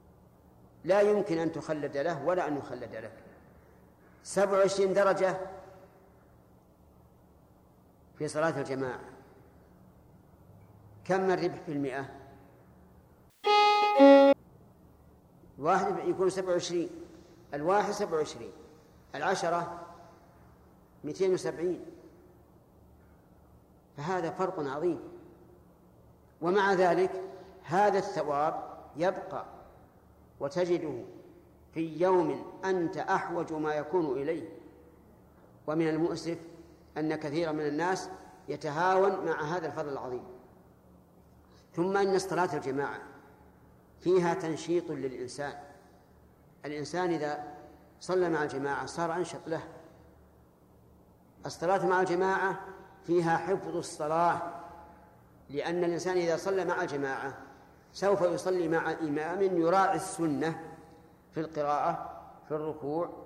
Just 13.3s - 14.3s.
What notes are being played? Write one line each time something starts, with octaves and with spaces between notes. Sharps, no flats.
G#4
C#4